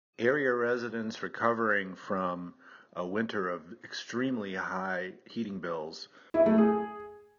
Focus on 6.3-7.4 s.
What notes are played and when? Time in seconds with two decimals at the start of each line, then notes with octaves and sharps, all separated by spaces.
6.34 E4
6.46 A3
6.58 G#4